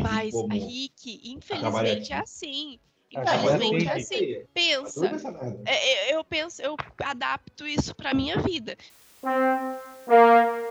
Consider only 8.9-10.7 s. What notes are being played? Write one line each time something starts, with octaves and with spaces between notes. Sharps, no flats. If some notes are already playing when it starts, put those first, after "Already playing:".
C4
A#3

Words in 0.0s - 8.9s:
Mas, como... Rick, infelizmente é assim. Ah, Infelizmente é mas assim. Pensa. Merda. É, eu, eu penso, eu adapto isso pra minha vida.